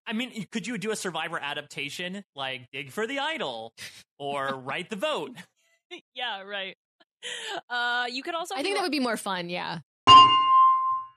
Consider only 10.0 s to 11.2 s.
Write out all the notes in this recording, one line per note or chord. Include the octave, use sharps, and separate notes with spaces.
C6 F7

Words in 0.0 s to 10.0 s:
I mean, could you do a Survivor adaptation like dig for the idol or write the vote? yeah, right. Uh, you could also. I think that would be more fun. Yeah.